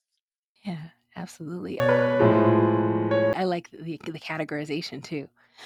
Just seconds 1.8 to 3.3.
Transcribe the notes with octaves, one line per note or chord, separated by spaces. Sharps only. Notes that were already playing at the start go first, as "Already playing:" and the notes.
Already playing: B2 C#5 D5
B4
A2 F3 G#3
C#5